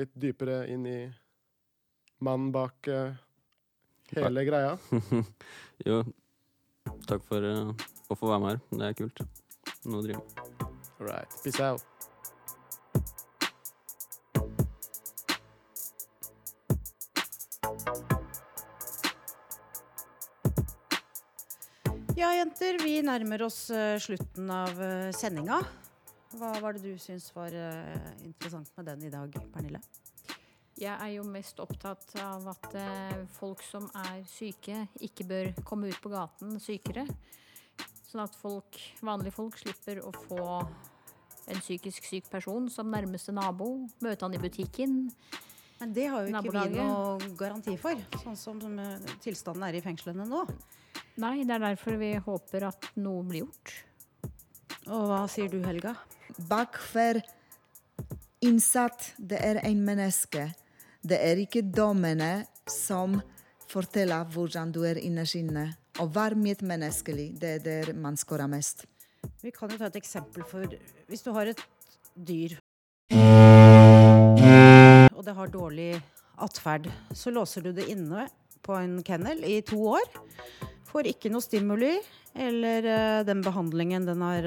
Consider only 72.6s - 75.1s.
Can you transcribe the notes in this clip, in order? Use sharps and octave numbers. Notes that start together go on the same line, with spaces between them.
A2
C3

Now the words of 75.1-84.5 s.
og det har dårlig atferd, så låser du det inne på en kennel i to år. Får ikke noe stimuli eller eh, den behandlingen den har